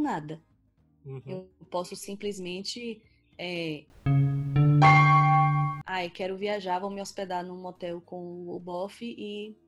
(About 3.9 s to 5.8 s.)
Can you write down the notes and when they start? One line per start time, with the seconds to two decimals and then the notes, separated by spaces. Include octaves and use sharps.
4.06 C#3
4.56 D3
4.82 G5 C#6 C7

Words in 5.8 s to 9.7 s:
ai, quero viajar, vou me hospedar num motel com o bofe e